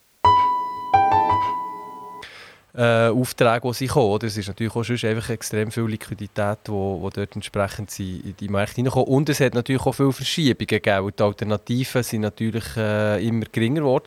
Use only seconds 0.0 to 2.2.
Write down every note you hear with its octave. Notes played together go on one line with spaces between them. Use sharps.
B5
G5
A5
B5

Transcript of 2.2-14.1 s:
äh, Aufträge, die sie kommen. Oder? Es ist natürlich auch schon einfach extrem viel Liquidität, die wo, wo dort entsprechend in die Märkte hineinkommen. Und es hat natürlich auch viele Verschiebungen gegeben. Die Alternativen sind natürlich äh, immer geringer geworden.